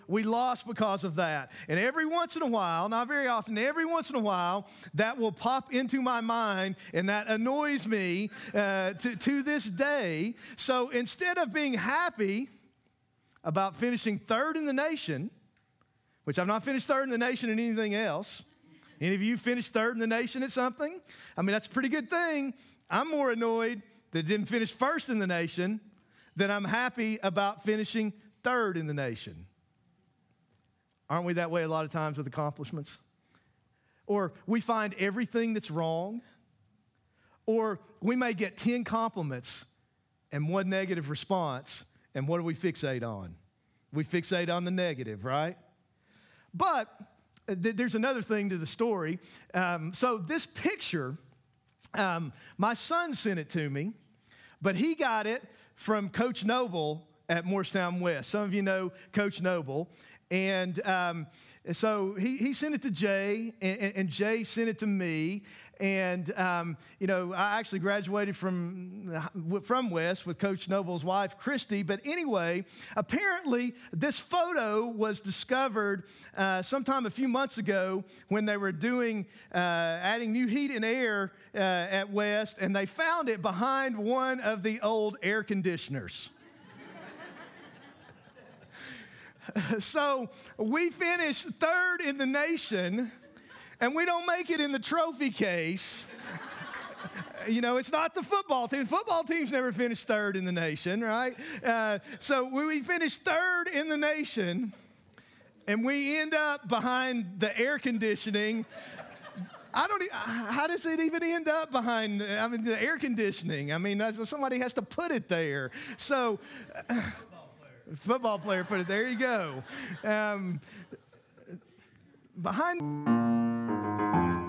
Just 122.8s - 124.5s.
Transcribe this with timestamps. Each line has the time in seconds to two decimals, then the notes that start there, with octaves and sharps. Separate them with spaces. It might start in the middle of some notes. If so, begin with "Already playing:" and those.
Already playing: D3
123.06 A#2
123.68 G#2
123.83 G#2
123.99 G#2
124.13 F2